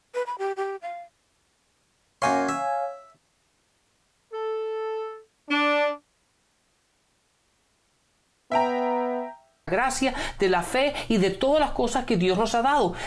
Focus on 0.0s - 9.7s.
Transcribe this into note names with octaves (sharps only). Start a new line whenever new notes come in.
B4
B5
G4
G4
F5
F#2 A#3 C#5 F5 G#5 C6
E5
A4
D4
B3 E5 G5 A#5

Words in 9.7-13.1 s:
gracia, de la fe y de todas las cosas que Dios nos ha dado.